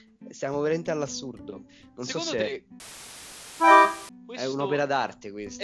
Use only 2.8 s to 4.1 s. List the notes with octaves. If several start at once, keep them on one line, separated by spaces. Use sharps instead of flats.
E4 G4 D#5 G5